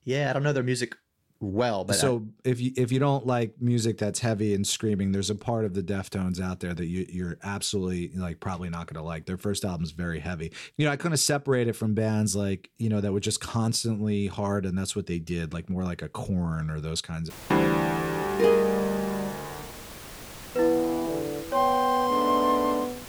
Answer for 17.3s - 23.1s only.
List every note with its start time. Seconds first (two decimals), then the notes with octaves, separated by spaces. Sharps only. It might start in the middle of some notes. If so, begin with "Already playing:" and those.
17.50 D2 E3 G3 D4 C5
18.40 F4 G#4 A#4 D#5
20.56 E2 G2 E3 B3 E4 B4
21.09 D3
21.52 B3 C#5 G5 C6
22.09 G#2 A3 D4